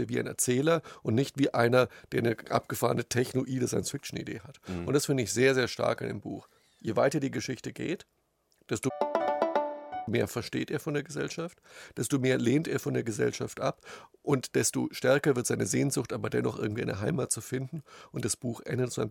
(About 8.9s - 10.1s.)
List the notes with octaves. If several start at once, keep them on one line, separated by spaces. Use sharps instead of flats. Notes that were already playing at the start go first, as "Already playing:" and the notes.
Already playing: D5 F#5
D4
E4
D5 F#5
D4
E4
D4
F#5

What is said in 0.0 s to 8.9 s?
er wie ein Erzähler und nicht wie einer, der eine abgefahrene technoide Science-Fiction-Idee hat. Mhm. Und das finde ich sehr, sehr stark in dem Buch. Je weiter die Geschichte geht, desto